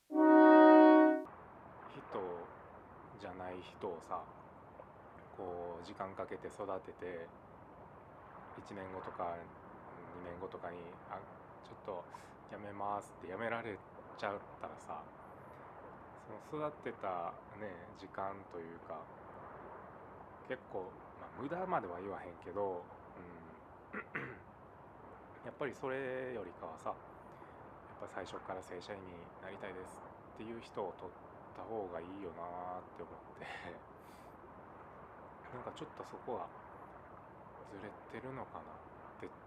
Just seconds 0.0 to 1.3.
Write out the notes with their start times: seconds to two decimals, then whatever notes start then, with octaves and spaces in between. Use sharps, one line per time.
0.13 C#4 D#4 F#4